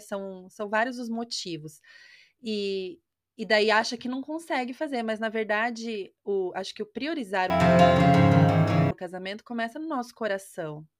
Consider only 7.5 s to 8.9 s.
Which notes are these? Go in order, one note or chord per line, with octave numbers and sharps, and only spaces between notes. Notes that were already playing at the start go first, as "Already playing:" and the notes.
Already playing: F2 E4
C3 F3
F2 F4
C#3 F3
G#2
D#3
E2
C#3 E3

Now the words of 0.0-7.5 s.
São, são vários os motivos. E, e daí acha que não consegue fazer, mas na verdade, o, acho que o priorizar